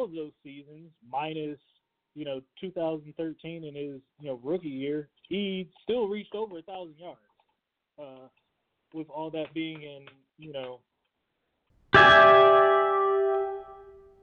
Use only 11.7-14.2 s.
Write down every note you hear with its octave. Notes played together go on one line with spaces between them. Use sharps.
G4 D5 E5 G#5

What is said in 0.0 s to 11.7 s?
of those seasons minus you know 2013 in his you know rookie year, he still reached over a thousand yards. Uh, with all that being in, you know,